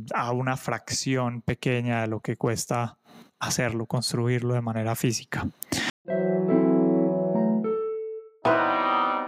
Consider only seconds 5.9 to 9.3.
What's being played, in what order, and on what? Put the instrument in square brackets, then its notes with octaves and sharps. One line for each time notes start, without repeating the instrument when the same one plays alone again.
[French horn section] E3 F#3 [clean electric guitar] C5 E5
[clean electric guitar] C4 E4 A4
A3 A#5
A4
[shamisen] E3 [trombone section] F#3 G3 D#4 [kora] B3 C4 B4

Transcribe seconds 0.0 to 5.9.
a una fracción pequeña de lo que cuesta hacerlo, construirlo de manera física.